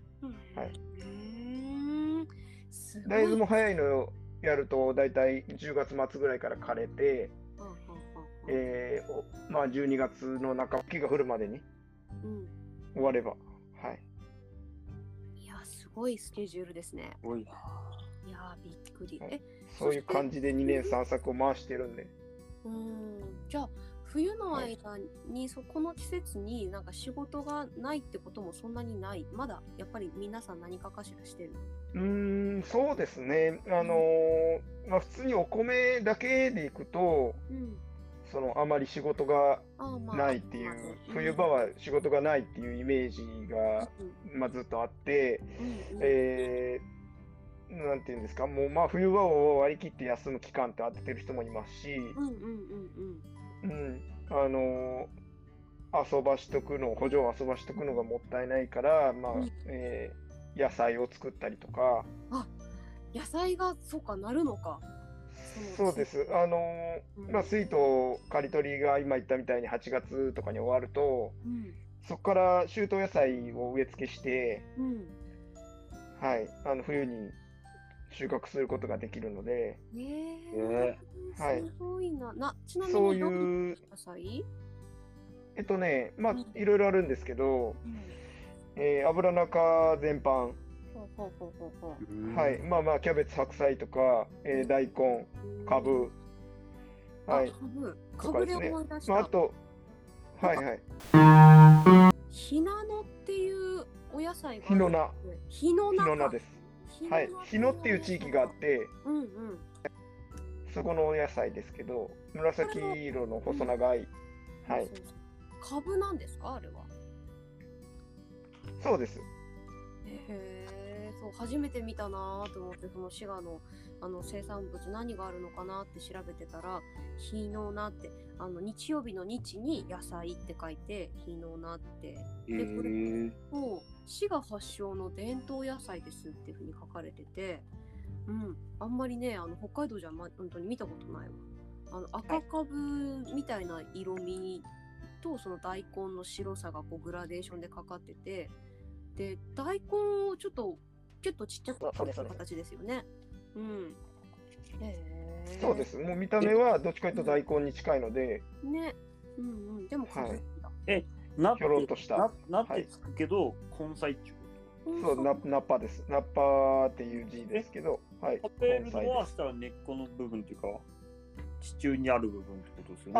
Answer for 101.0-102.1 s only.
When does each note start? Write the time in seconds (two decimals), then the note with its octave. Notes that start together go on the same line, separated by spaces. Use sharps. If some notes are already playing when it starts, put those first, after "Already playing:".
101.14 D#3
101.86 F#3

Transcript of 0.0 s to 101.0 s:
な。はい。大豆も早いのをやると、だいたい10月末ぐらいから枯れて、えーおまあ12月の中、雪が降るまでに うん。終われば、はい。ごいスケジュールですね。すごいな。いやー、びっくり。はいえ、そういう感じで2年3作を回してるんで。うーん。じゃあ、冬の間に、そこの季節になんか仕事がないってこともそんなにない？まだ、やっぱり皆さん何かかしらしてる。うーん、そうですね。あのーまあ普通にお米だけでいくと、うん。そのあまり仕事がないっていう、冬場は仕事がないっていうイメージが、うん。まあ、ずっとあって、えーなんていうんですか、もうまあ冬場を割り切って休む期間って当ててる人もいますし、うんあのー遊ばしとくの、補助を遊ばしとくのがもったいないから、まあうん。えー野菜を作ったりとか、うん。野菜が、そうか、なるのか。そうです。あのまあ、水筒 刈り取りが今言ったみたいに8月とかに終わると、うん。そこから秋冬野菜を植え付けして、うん。はい、あの冬に収穫することができるので、ねえ。ねはいすごいな。な、ちなみそうにどんないう、野菜？えっとね、まあうん、いろいろあるんですけど、うん。えー油中全般、ほうほうほうほうほうんはい、まあまあ、キャベツ、白菜とか、えー大根、う。かぶ、はいあ、、かぶ。で思い出した。まあ、あと、はいはい、